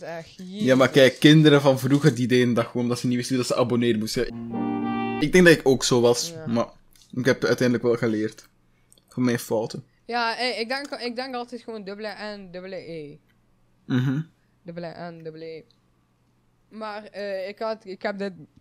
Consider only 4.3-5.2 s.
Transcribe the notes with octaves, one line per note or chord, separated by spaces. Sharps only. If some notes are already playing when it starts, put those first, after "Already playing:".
Already playing: A#2
G3 A#3 D4 G4
A#2 G4